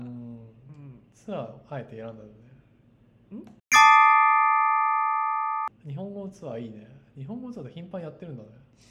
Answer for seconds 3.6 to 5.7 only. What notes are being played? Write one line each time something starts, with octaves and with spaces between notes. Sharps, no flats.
A5 D6 D#6 A6 C7 D7